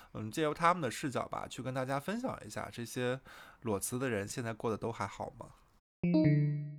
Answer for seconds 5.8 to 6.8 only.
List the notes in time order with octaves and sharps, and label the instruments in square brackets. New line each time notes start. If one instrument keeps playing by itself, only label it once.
[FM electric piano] F3
D#4
D3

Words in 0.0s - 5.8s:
嗯，借由他们的视角吧，去跟大家分享一下这些裸辞的人现在过得都还好吗？